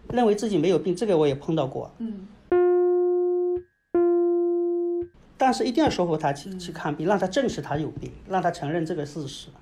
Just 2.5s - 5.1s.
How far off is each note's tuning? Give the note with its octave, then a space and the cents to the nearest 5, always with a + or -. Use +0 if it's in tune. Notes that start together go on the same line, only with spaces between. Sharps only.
F4 +35
F4 -10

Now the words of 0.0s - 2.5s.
认为自己没有病。这个我也碰到过，嗯，